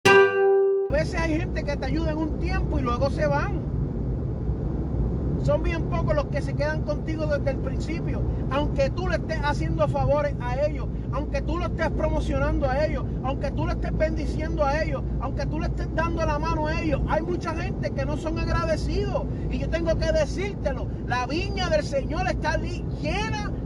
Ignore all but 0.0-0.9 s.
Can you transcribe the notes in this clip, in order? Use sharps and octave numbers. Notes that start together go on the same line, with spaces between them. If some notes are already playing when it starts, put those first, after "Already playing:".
G4 B4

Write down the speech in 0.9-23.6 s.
veces hay gente que te ayuda en un tiempo y luego se van. Son bien pocos los que se quedan contigo desde el principio. Aunque tú le estés haciendo favores a ellos, aunque tú lo estés promocionando a ellos, aunque tú le estés bendiciendo a ellos, aunque tú le estés dando la mano a ellos, hay mucha gente que no son agradecidos. Y yo tengo que decírtelo, la viña del Señor está llena